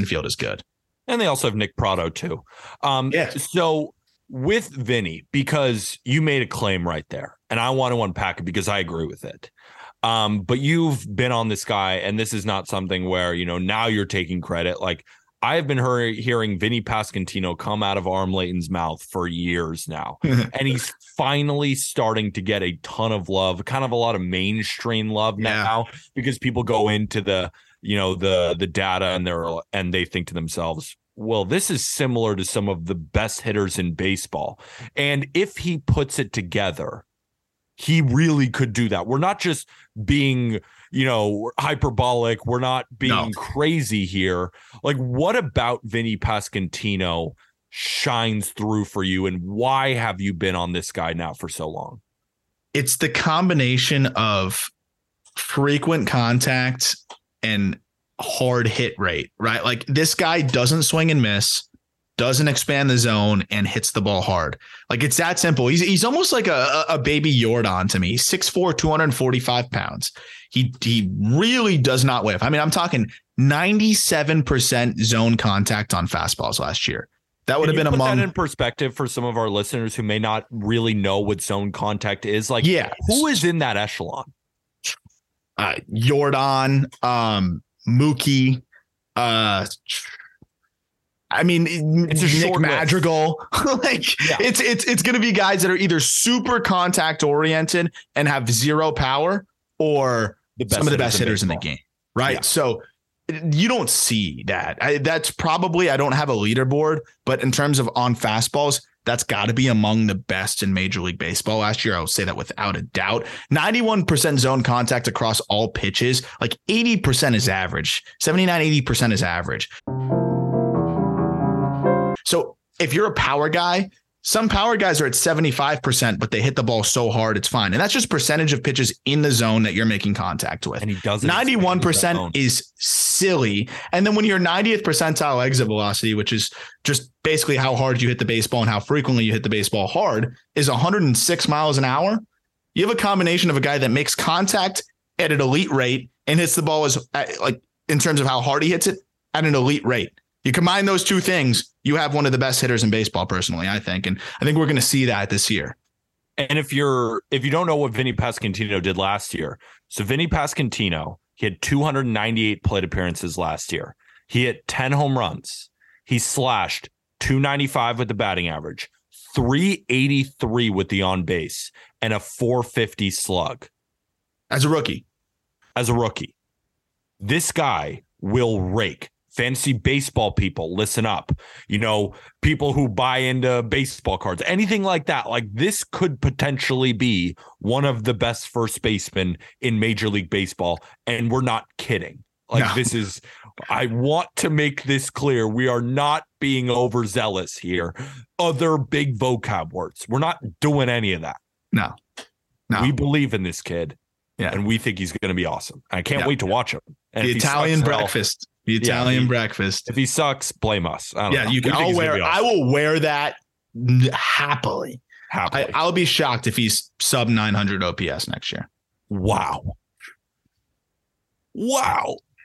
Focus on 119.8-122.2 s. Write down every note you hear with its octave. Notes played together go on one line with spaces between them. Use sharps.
C3
F3 A#3 E4
C3
F3 A#3 E4
E2
C#3 G3
E2
C#3 G3
C#3
G3 C#4 F4 C5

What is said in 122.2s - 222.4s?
So if you're a power guy, some power guys are at 75%, but they hit the ball so hard, it's fine. And that's just percentage of pitches in the zone that you're making contact with. And he doesn't. 91% is silly, and then when you're 90th percentile exit velocity, which is just basically how hard you hit the baseball and how frequently you hit the baseball hard, is 106 miles an hour. You have a combination of a guy that makes contact at an elite rate and hits the ball as like in terms of how hard he hits it at an elite rate. You combine those two things, you have one of the best hitters in baseball, personally, I think, and I think we're going to see that this year. And if you're if you don't know what Vinny Pasquantino did last year, so Vinny Pasquantino, he had 298 plate appearances last year. He hit 10 home runs. He slashed 295 with the batting average, 383 with the on base, and a 450 slug As a rookie, as a rookie. This guy will rake fantasy baseball people, listen up. You know, people who buy into baseball cards, anything like that. Like this could potentially be one of the best first basemen in Major League Baseball. And we're not kidding. Like no. this is, I want to make this clear. We are not being overzealous here. Other big vocab words. We're not doing any of that. No. No. We believe in this kid. Yeah. And we think he's going to be awesome. I can't wait to watch him. And the Italian breakfast. The Italian yeah, breakfast. If he sucks, blame us. yeah, know. you can. I'll wear. Awesome. I will wear that happily. Happily. I, will be shocked if he's sub 900 OPS next year. Wow. Wow.